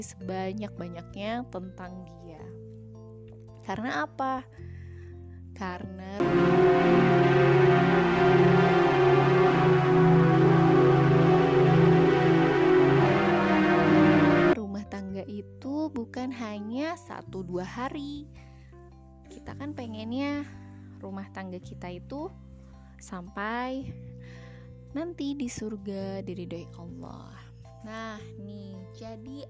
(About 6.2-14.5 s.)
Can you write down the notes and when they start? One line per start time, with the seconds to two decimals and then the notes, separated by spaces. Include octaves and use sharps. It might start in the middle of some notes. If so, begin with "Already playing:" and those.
Already playing: D#2 C#3 F3 F4
6.34 F#4
6.78 G4
7.22 F#4
8.10 G4
8.55 G4
9.43 E2 C#3 E3 F#4
10.31 G4
10.76 F#4
11.20 F#4
11.64 G4
12.09 F#4
12.97 G2 D#3 F#3 F4
13.41 D#4
13.85 D4